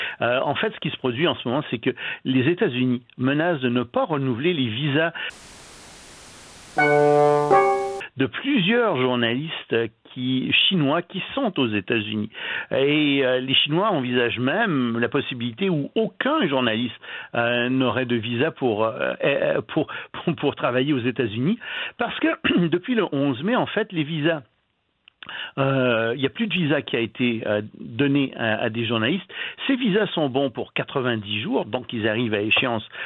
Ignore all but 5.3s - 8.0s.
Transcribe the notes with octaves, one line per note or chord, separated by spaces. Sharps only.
D3 F#5
G4 C#5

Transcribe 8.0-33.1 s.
de plusieurs journalistes qui, chinois qui sont aux États-Unis. Et euh, les Chinois envisagent même la possibilité où aucun journaliste euh, n'aurait de visa pour, euh, pour, pour, pour travailler aux États-Unis, parce que depuis le 11 mai, en fait, les visas euh, il n'y a plus de visa qui a été euh, donné à, des journalistes. Ces visas sont bons pour 90 jours, donc ils arrivent à échéance